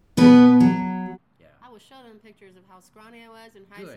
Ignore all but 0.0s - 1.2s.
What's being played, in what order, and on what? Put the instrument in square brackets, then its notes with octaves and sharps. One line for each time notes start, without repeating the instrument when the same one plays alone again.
[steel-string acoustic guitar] B2 B3 B4
F#3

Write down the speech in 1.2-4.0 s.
Yeah. I will show them pictures of how scrawny I was in high Good.